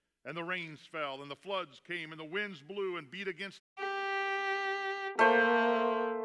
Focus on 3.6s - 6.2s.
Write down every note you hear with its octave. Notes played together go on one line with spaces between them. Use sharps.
G4
A3 A#3 C5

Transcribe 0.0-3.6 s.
And the rains fell, and the floods came, and the winds blew and beat against